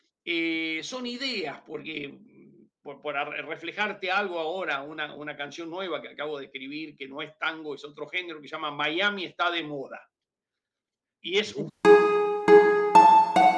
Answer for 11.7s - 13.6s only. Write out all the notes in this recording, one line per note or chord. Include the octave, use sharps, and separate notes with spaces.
G#4
G#4
A5
F#5